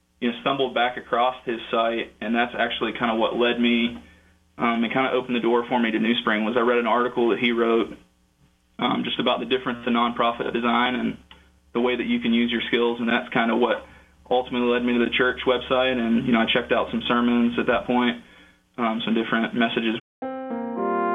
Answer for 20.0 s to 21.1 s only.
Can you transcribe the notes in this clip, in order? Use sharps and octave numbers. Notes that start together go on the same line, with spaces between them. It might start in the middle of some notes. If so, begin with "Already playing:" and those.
C4
A#3
G3 F4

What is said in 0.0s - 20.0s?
you know, stumbled back across his site. And that's actually kind of what led me um, and kind of opened the door for me to New Spring was I read an article that he wrote um, just about the difference in nonprofit design and the way that you can use your skills, and that's kind of what ultimately led me to the church website. And you know, I checked out some sermons at that point, um, some different messages.